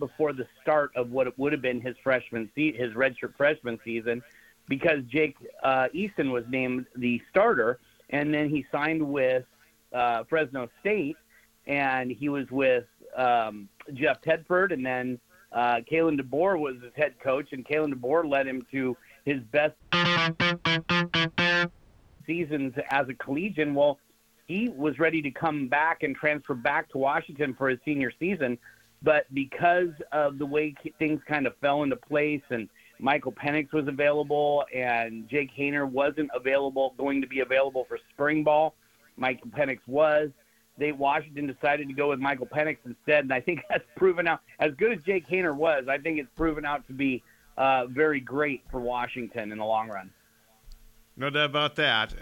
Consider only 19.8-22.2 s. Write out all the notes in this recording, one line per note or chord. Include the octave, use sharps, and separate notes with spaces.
F3
F3
E3
F3
E3
F3
E3
F3